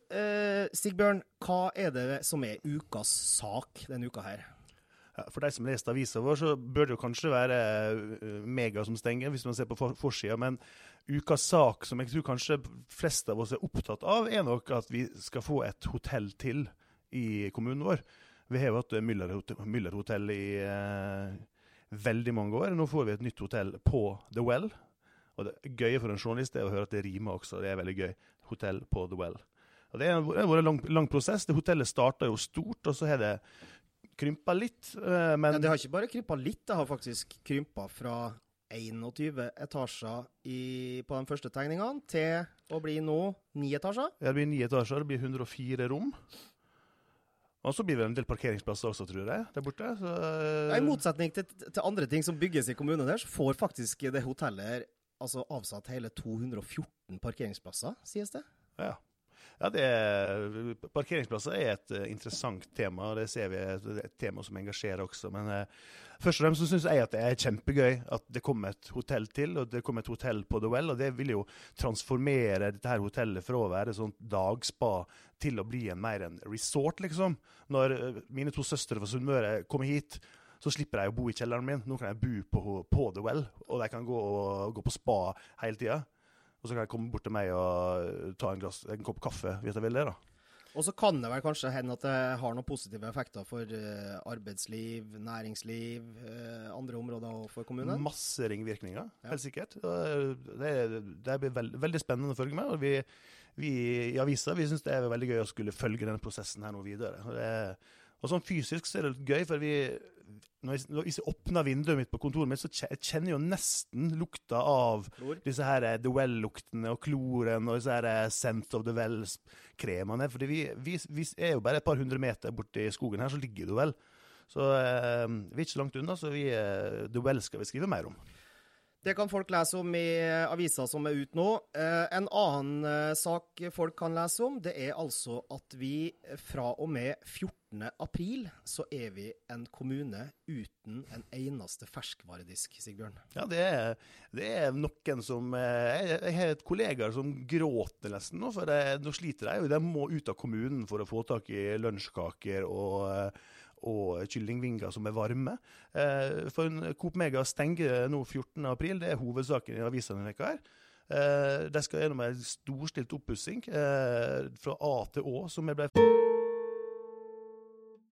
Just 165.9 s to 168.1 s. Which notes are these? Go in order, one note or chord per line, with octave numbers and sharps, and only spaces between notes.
A3 A4 A#4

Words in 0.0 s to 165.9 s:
eh, Sigbjørn, hva er det som er ukas sak denne uka her? For de som leser avisa vår, så bør det jo kanskje være uh, Mega som stenger, hvis man ser på for forsida. Men ukas sak som jeg tror kanskje flest av oss er opptatt av, er nok at vi skal få et hotell til i kommunen vår. Vi har jo hatt Müller hotell, Müller hotell i eh, veldig mange år. Nå får vi et nytt hotell på The Well. Og det gøye for en journalist er å høre at det rimer også. Det er veldig gøy. Hotell på The Well. Og Det har vært en lang, lang prosess. Det Hotellet starta jo stort, og så har det krympa litt. Uh, men ja, Det har ikke bare krympa litt, det har faktisk krympa fra 21 etasjer i, på de første tegningene til å bli nå ni etasjer. Ja, det blir ni etasjer, det blir 104 rom. Og så blir det en del parkeringsplasser også, tror jeg, der borte. Så, ja, I motsetning til, til, andre ting som bygges i kommunen der, så får faktisk det hotellet altså avsatt hele 214 parkeringsplasser, sies det. Ja. Ja, er, Parkeringsplasser er et uh, interessant tema, og det ser vi er et, tema som engasjerer også. Men uh, først og fremst så syns jeg at det er kjempegøy at det kommer et hotell til, og det kommer et hotell på The Well. Og det vil jo transformere dette her hotellet fra å være sånn dagspa til å bli en mer en resort, liksom. Når uh, mine to søstre fra Sunnmøre kommer hit, så slipper jeg å bo i kjelleren min. Nå kan jeg bo på, på The Well, og de kan gå, og, gå på spa hele tida. Og så kan jeg komme bort til meg og ta en, glass, en kopp kaffe hvis jeg vil det. da. Og så kan det vel kanskje hende at det har noen positive effekter for uh, arbeidsliv, næringsliv, uh, andre områder for kommunen? Masse ringvirkninger, ja. helt sikkert. Det, det blir veld, veldig spennende å følge med. og Vi, vi i avisa vi syns det er veldig gøy å skulle følge denne prosessen her nå videre. Og, det, og sånn fysisk så er det litt gøy, for vi når jeg, hvis jeg åpner vinduet mitt på kontoret mitt, så kjenner jeg jo nesten lukta av Klor. disse her eh, The Well-luktene og kloren og disse her eh, Scent of the Well-kremene. For vi, vi, vi, er jo bare et par hundre meter borti skogen her, så ligger The Well. Så eh, vi er ikke langt unna, så vi, eh, The Well skal vi skrive mer om. Det kan folk lese om i avisa som er ute nå. Eh, en annen eh, sak folk kan lese om, det er altså at vi fra og med 14. april så er vi en kommune uten en eneste ferskvaredisk, Sigbjørn. Ja, det er, det er noen som eh, Jeg har et kollegaer som gråter nesten nå, for det, nå sliter de. De må ut av kommunen for å få tak i lunsjkaker og og kyllingvinger som er varme. Eh, for Coop Mega stenger nå 14.4, det er hovedsaken i avisa denne uka her. Eh, de skal gjennom en storstilt oppussing uh, fra A til Å, som jeg ble